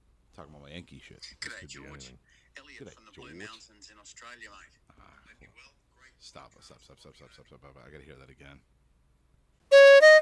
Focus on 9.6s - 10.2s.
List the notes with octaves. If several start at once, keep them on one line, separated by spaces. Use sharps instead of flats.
C#5
D#5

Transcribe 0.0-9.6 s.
Talking about my Yankee shit. G'day, Could George. Elliot G'day, from the Blue George. Ah, Mountains in Australia, mate. Hope you're well. Great. Stop! Stop! Stop! Stop! Stop! Stop! Stop! stop. I gotta hear that again.